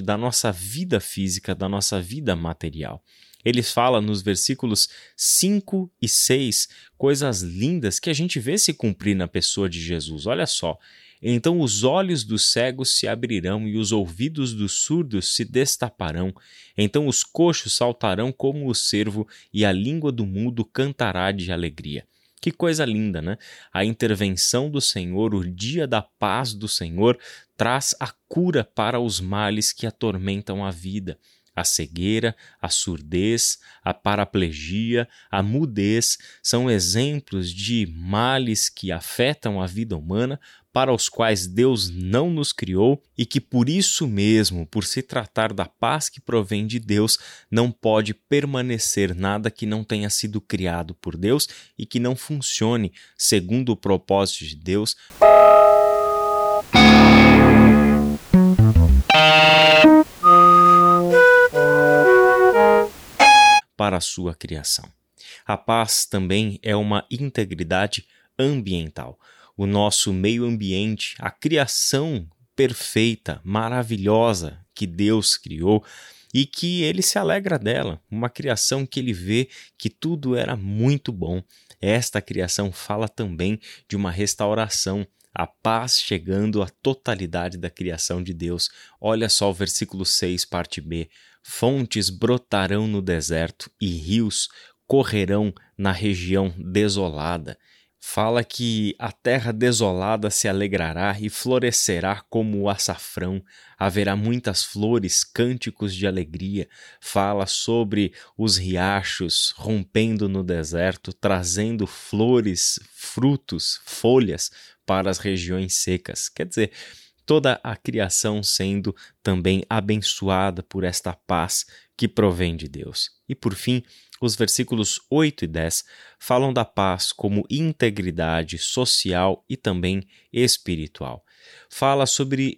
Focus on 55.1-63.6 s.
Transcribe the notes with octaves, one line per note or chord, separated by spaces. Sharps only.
G#4 D#5 E5
D2 A2 C4 F#5
F#3
A2
E2
C2
D#5 G5
D#4
F3 D#6
B4
D3 B4
F#4
G#3 G#4 A#4
G#5